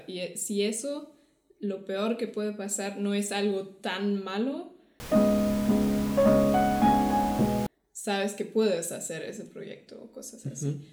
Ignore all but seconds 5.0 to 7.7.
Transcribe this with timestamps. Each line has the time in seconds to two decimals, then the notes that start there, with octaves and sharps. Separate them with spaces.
5.11 C#2 C#3 B3 D#5
5.68 C#2 C#3 B3
6.17 C#5
6.25 C#2 C#3 B3 D#5
6.54 F#5
6.82 C#2 C#3 B3 G#5
7.10 G#5
7.39 B2 G#3 B3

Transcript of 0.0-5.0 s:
Y eh, si eso, lo peor que puede pasar, no es algo tan malo,